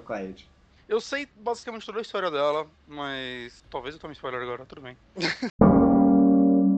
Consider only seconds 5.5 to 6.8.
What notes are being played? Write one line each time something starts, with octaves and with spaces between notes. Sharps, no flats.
G3 A#3 C#4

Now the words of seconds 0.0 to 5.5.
a Quiet. Eu sei basicamente toda a história dela, mas talvez eu tome spoiler agora, tudo bem.